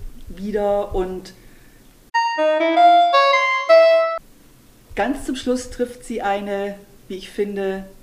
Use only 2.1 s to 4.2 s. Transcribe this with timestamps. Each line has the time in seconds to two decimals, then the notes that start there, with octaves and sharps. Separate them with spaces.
2.15 A#5
2.38 D#4
2.60 E4
2.76 F5
3.14 C#5
3.33 C6
3.69 E5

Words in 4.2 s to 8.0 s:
ganz zum Schluss trifft sie eine, wie ich finde,